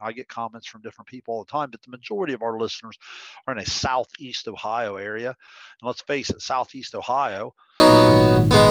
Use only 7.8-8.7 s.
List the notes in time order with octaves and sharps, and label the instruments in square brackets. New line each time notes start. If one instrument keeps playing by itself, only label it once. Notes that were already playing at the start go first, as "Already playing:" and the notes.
Already playing: [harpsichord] F#3 B3 D#4 F#4
[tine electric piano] A#1 A#2
G#1 G#2
G#1 G#2
[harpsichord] G#3 B3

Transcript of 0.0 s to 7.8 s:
I get comments from different people all the time but the majority of our listeners are in a southeast ohio area. And let's face it southeast ohio